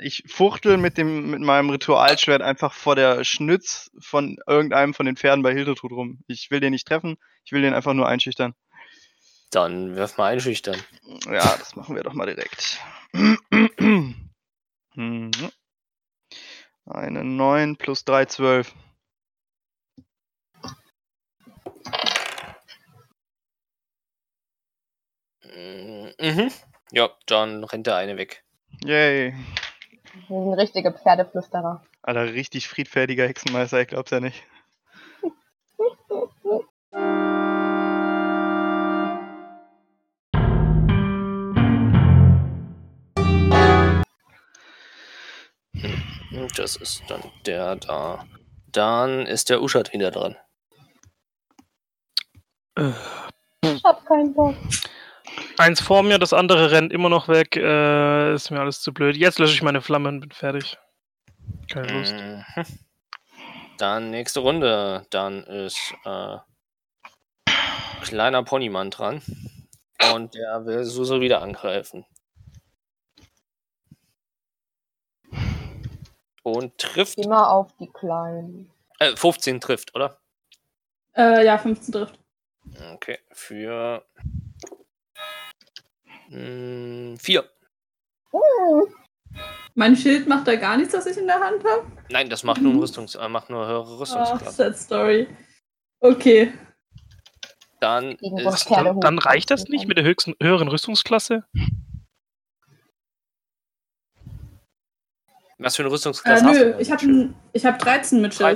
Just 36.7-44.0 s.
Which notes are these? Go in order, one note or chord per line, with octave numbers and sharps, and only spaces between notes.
G3 D#4 F4 G4 F5
D#1 G#1
G3
A2 A#3 C#4
F2 C3 E3 A3
F2 G#2 D3 G4
B3 C#4 E4 F#4 G#4